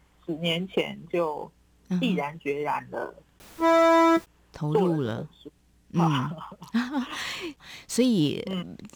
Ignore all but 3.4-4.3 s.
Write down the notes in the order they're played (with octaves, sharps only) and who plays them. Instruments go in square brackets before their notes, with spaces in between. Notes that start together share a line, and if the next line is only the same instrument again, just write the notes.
[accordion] E4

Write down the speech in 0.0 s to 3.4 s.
十年前就毅然决然的